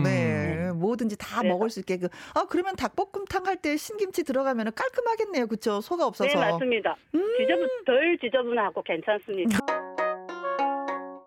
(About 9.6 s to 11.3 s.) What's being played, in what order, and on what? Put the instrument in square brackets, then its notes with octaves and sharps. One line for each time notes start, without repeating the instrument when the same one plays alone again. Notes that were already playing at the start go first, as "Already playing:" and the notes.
Already playing: [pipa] C#4
[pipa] F#3 [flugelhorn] D#5
[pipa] F#3 [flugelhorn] D#5
[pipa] F4
[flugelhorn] C#5
[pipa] C#4
[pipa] F#3 [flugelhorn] C#5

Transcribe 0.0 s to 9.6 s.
네, 뭐든지 다 그래서. 먹을 수 있게 그. 아 그러면 닭볶음탕 할 때 신김치 들어가면 깔끔하겠네요, 그렇죠? 소가 없어서. 네, 맞습니다. 음. 지저분 덜 지저분하고 괜찮습니다.